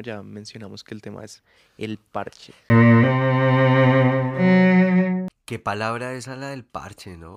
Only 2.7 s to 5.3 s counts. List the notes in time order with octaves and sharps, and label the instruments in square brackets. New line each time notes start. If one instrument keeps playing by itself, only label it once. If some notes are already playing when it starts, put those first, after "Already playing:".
Already playing: [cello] A#2
C3
F#3